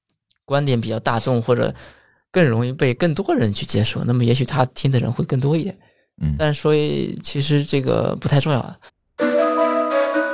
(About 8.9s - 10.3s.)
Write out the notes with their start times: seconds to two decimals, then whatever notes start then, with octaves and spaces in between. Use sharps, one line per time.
9.20 B3 D#4 B4 D5
9.38 B4 E5 D#6
9.57 D#5 E5 B5
9.92 C#5
10.14 D#4 F#6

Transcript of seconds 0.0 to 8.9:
观点比较大众，或者更容易被更多人去接受，那么也许他听的人会更多一点。嗯但所以其实这个不太重要